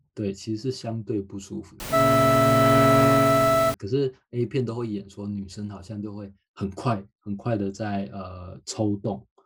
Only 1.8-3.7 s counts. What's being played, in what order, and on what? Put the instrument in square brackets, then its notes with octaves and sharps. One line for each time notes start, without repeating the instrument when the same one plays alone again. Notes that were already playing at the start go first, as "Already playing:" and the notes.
[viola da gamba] A#2 C#3 [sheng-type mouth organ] E5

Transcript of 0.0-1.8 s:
对，其实是相对不舒服。